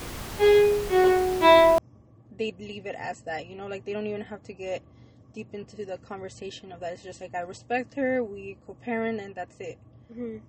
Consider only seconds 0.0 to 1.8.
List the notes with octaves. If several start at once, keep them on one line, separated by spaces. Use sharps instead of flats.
G#4
F#4
E4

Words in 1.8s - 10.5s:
they leave it as that, you know, like they don't even have to get deep into the conversation of that. It's just like I respect her, we co-parent, and that's it Mm-hmm.